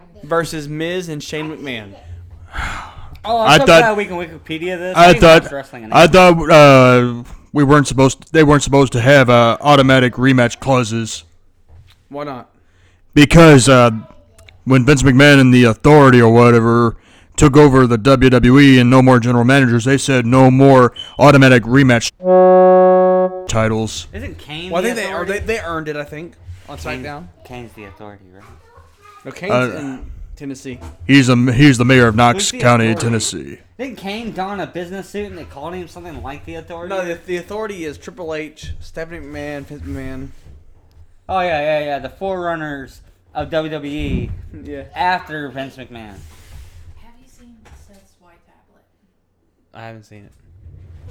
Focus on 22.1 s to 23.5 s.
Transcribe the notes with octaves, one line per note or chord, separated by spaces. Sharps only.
F#3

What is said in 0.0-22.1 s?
versus Miz and Shane McMahon. Oh, I I'm so thought- glad we can Wikipedia this. I didn't watch thought wrestling in I thought uh, we weren't supposed they weren't supposed to have uh, automatic rematch clauses Why not? because uh, when Vince McMahon and the Authority or whatever took over the WWE and no more general managers, they said no more automatic rematch